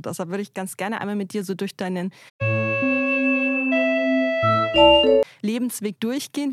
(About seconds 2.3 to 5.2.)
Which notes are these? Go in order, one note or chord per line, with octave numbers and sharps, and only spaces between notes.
A2 C#5 E7
C4
E5
A2 E6
B1 E4 D5 A5 F7
C4 A4 C#5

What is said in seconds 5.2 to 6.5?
Lebensweg durchgehen.